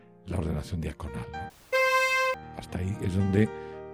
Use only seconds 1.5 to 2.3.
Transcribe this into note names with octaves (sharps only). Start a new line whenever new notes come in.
C5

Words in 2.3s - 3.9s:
Hasta ahí es donde